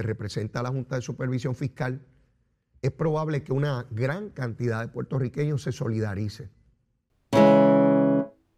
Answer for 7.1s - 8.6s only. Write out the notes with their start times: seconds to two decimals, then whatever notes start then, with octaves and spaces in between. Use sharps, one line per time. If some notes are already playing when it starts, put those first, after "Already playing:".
7.33 C#3 E3 G#3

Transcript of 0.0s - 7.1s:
representa la Junta de Supervisión Fiscal, es probable que una gran cantidad de puertorriqueños se solidarice.